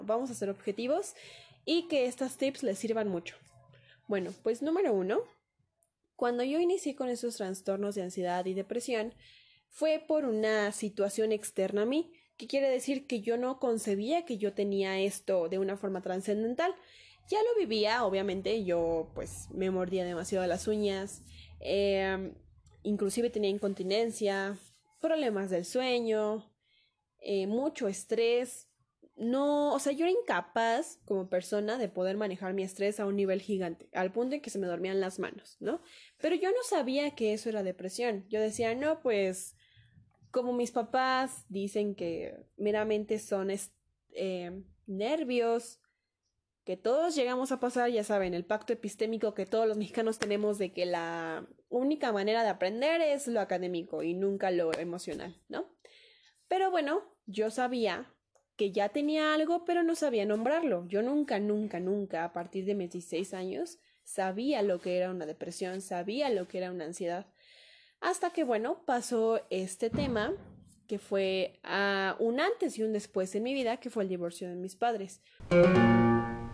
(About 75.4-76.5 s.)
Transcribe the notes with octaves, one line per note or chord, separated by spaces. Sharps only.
F3
F#3
A#2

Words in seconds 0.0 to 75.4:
Vamos a ser objetivos y que estas tips les sirvan mucho. Bueno, pues número uno. Cuando yo inicié con esos trastornos de ansiedad y depresión, fue por una situación externa a mí, que quiere decir que yo no concebía que yo tenía esto de una forma trascendental. Ya lo vivía, obviamente, yo pues me mordía demasiado las uñas, eh, inclusive tenía incontinencia, problemas del sueño, eh, mucho estrés. No, o sea, yo era incapaz como persona de poder manejar mi estrés a un nivel gigante, al punto en que se me dormían las manos, ¿no? Pero yo no sabía que eso era depresión. Yo decía, no, pues como mis papás dicen que meramente son eh, nervios, que todos llegamos a pasar, ya saben, el pacto epistémico que todos los mexicanos tenemos de que la única manera de aprender es lo académico y nunca lo emocional, ¿no? Pero bueno, yo sabía que ya tenía algo, pero no sabía nombrarlo. Yo nunca, nunca, nunca, a partir de mis 16 años, sabía lo que era una depresión, sabía lo que era una ansiedad. Hasta que, bueno, pasó este tema, que fue ah, un antes y un después en mi vida, que fue el divorcio de mis padres.